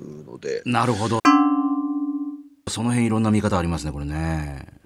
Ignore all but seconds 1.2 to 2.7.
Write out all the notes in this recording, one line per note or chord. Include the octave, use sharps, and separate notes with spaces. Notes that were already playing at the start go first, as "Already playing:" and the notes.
C#4 D4 C6 D6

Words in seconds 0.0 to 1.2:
ので、あ。なるほど。